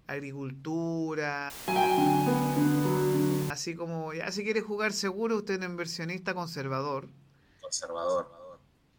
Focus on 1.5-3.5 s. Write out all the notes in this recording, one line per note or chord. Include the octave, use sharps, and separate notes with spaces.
F#3 G#5
G5
G#5
D3
B3
D3
F#3
D3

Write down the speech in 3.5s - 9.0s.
así como, ya si quiere jugar seguro, usted es un inversionista conservador. Conservador.